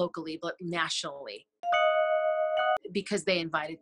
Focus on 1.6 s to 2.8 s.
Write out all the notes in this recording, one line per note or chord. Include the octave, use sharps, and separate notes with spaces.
F5
D#5 D#6 F#6 C#7 F#7
F#5 D#6 F#6 C#7 F#7